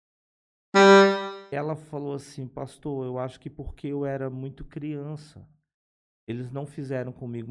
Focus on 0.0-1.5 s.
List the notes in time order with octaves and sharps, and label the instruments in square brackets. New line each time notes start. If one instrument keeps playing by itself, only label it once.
[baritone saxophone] G3